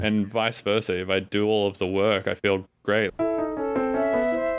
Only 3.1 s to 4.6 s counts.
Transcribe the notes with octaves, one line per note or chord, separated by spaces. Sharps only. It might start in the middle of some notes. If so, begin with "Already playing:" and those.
E4 A4
D#4
C#4 A4
C4
C#4 E5
B3
E4 C5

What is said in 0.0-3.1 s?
And vice versa. If I do all of the work, I feel great.